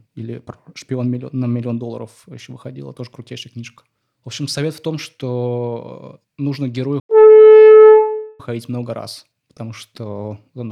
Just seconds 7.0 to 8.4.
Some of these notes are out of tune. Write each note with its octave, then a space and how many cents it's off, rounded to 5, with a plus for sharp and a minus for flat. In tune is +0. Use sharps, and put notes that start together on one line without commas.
A4 -30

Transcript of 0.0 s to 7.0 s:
или про «Шпион на миллион долларов» еще выходила, тоже крутейшая книжка. В общем, совет в том, что нужно герою